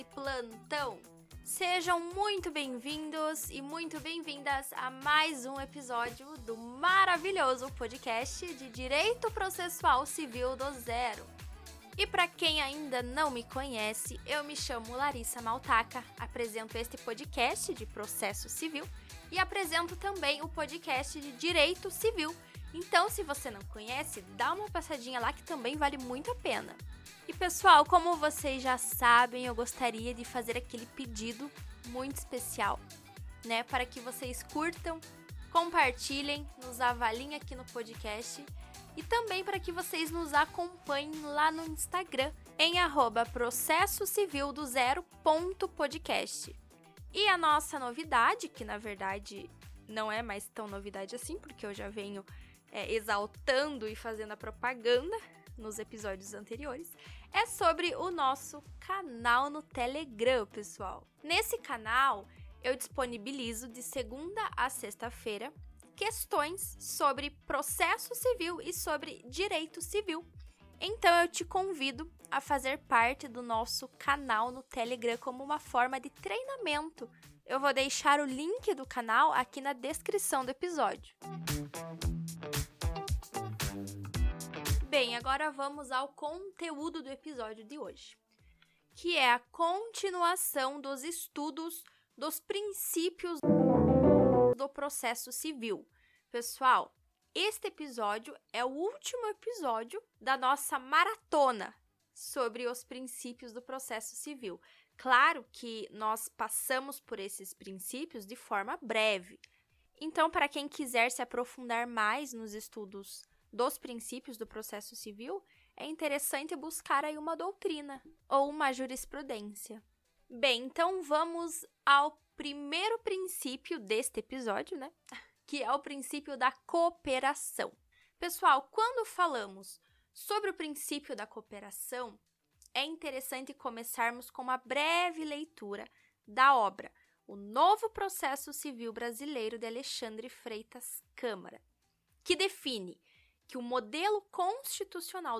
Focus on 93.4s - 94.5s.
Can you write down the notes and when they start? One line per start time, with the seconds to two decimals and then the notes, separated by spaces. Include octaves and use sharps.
93.43 G#2 E3 D4
93.59 C4
93.69 B3
93.73 E2 D3 A3
93.88 C4
94.03 C2 B2 D4
94.18 C4
94.32 B2 B3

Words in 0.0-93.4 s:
plantão. Sejam muito bem-vindos e muito bem-vindas a mais um episódio do maravilhoso podcast de Direito Processual Civil do Zero. E para quem ainda não me conhece, eu me chamo Larissa Maltaca, apresento este podcast de processo civil e apresento também o podcast de Direito Civil então, se você não conhece, dá uma passadinha lá que também vale muito a pena. E pessoal, como vocês já sabem, eu gostaria de fazer aquele pedido muito especial, né, para que vocês curtam, compartilhem, nos avaliem aqui no podcast e também para que vocês nos acompanhem lá no Instagram em arroba processo civil do zero ponto podcast. E a nossa novidade, que na verdade não é mais tão novidade assim, porque eu já venho é, exaltando e fazendo a propaganda nos episódios anteriores, é sobre o nosso canal no Telegram, pessoal. Nesse canal, eu disponibilizo de segunda a sexta-feira questões sobre processo civil e sobre direito civil. Então eu te convido a fazer parte do nosso canal no Telegram como uma forma de treinamento. Eu vou deixar o link do canal aqui na descrição do episódio. Bem, agora vamos ao conteúdo do episódio de hoje, que é a continuação dos estudos dos princípios